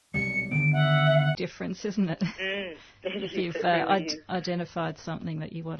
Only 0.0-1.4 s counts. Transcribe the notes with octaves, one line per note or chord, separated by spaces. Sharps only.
B1 C3 G3 C#7
D3 D#3 B3 D7
E5 F#5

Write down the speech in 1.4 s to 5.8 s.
difference, isn't it? Mm, if you've uh, really id- identified something that you want